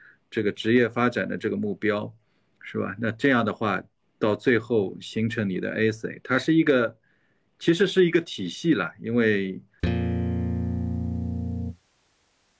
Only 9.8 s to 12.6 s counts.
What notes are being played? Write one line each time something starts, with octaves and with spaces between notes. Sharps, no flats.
F2 A#2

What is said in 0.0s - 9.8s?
这个职业发展的这个目标，是吧？那这样的话，到最后形成你的 essay，它是一个 其实是一个体系啦，因为。